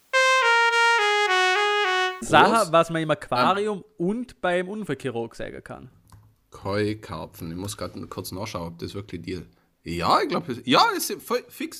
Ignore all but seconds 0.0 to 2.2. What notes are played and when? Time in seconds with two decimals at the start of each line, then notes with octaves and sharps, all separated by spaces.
0.14 C5
0.42 A#4
0.71 A#4
0.99 G#4
1.28 F#4
1.56 G#4
1.85 F#4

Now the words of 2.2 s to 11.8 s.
Sache, groß. was man im Aquarium ähm, und beim Unfallchirurg sagen kann. Koi-Karpfen, ich muss gerade kurz nachschauen, ob das wirklich dir. Ja, ich glaube, ja, ist voll fix,